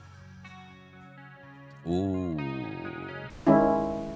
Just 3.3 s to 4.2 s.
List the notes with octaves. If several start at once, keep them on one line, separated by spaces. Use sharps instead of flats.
D#3 G#3 C#4 E4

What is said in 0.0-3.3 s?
uh.